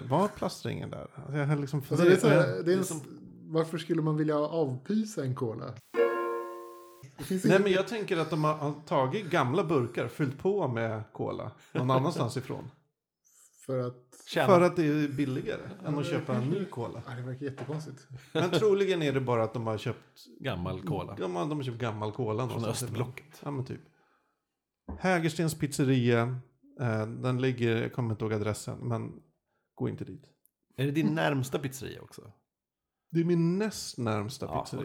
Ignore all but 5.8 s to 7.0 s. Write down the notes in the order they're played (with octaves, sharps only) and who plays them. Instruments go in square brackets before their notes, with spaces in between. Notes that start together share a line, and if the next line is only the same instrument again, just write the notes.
[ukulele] F4 A#4 C#5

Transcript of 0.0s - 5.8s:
Var plastringen där? Alltså, Jag har liksom Alltså, det är så här, det är en, Varför skulle man vilja avpysa en cola?